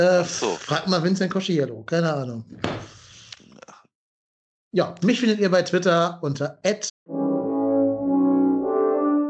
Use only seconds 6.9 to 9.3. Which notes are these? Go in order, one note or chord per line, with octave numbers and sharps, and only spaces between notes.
D#3 E3 G3 G#3 C#4
A2 C#4
B1 C#4
A3 C4 D4 G4
D4